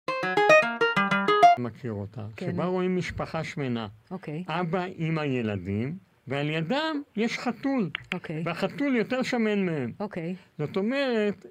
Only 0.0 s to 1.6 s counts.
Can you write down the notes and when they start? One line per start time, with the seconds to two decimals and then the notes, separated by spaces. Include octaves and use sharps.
0.08 C5
0.23 F#3
0.37 G#4
0.49 D#5
0.62 A#3
0.81 A#4
0.96 G3
1.11 G3
1.28 G#4
1.43 F5